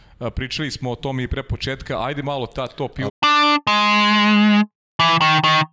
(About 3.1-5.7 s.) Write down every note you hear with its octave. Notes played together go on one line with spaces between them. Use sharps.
D4
G#3
E3
D#3
D#3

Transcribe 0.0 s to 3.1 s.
pričali smo o tom i pre početka, ajde malo ta, to pivo.